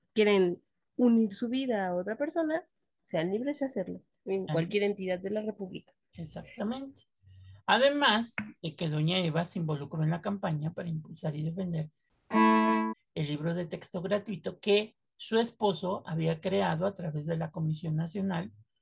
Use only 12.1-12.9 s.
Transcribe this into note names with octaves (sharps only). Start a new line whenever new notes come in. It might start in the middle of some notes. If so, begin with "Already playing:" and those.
A3 E4